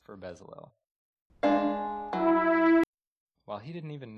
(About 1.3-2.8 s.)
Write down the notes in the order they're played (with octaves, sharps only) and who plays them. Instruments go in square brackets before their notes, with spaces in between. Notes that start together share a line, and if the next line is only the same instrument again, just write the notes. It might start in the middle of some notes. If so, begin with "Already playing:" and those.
[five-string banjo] G#3 D4 F5
[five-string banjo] F#3 [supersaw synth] E4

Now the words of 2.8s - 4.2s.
while he didn't even